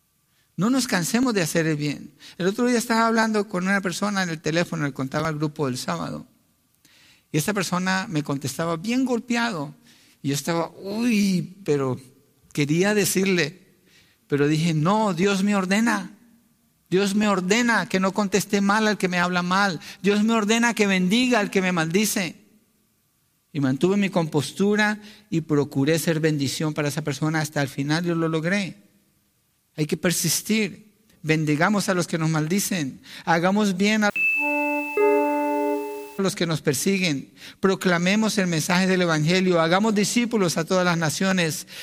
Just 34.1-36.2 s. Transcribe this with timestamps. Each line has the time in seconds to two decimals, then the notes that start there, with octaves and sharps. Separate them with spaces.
34.16 E7
34.37 D4
34.97 D4 G#4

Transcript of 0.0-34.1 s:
No nos cansemos de hacer el bien. El otro día estaba hablando con una persona en el teléfono, le contaba al grupo del sábado. Y esta persona me contestaba bien golpeado Y yo estaba, uy, pero quería decirle, pero dije, no, Dios me ordena. Dios me ordena que no conteste mal al que me habla mal. Dios me ordena que bendiga al que me maldice. Y mantuve mi compostura y procuré ser bendición para esa persona hasta el final yo lo logré. Hay que persistir. Bendigamos a los que nos maldicen, hagamos bien a